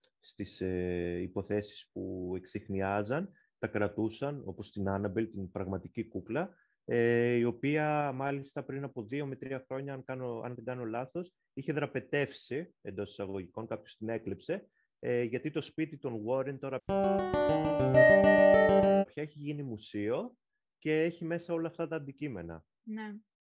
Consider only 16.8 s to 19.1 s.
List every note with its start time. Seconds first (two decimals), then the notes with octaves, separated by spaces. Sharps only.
16.89 G3
17.04 F#4
17.19 F#4
17.34 D4
17.49 D#3
17.65 D4
17.80 C3
17.94 D4 D#5
18.09 G3
18.24 D4 D#5
18.38 G3
18.54 A4
18.69 G3
18.83 G3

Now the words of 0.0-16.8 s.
στις ε, υποθέσεις που εξηχνιάζαν, τα κρατούσαν, όπως την Άναμπελ, την πραγματική κούκλα, ε, η οποία μάλιστα πριν από δύο με τρία χρόνια, αν, κάνω, αν δεν κάνω λάθος, είχε δραπετεύσει, εντός εισαγωγικών, κάποιος την έκλεψε, ε, γιατί το σπίτι των Warren τώρα